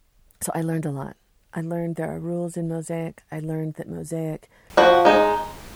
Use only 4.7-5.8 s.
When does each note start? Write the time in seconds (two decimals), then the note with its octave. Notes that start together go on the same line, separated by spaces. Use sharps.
4.77 F3 F#4
5.05 G#3 D#4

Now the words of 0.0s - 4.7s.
so I learned a lot. I learned there are rules in mosaic. I learned that mosaic